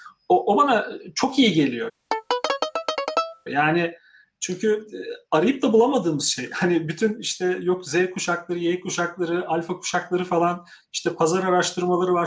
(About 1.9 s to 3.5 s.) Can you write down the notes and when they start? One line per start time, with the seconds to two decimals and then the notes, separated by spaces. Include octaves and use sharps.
2.11 A4
2.31 B4
2.44 D#5
2.50 C#5
2.62 D#5
2.75 E5
2.88 D#5
2.98 C#5
3.08 D#5
3.17 E5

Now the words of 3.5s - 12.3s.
Yani çünkü e, arayıp da bulamadığımız şey. Hani bütün işte yok Z kuşakları, Y kuşakları, alfa kuşakları falan işte pazar araştırmaları var,